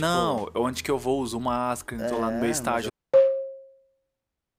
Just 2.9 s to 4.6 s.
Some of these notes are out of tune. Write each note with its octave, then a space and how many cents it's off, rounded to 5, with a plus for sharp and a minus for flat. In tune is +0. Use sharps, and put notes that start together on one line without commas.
C5 +45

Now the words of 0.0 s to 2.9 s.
tipo, não, onde que eu vou uso máscara, tô lá no É, meu mas estágio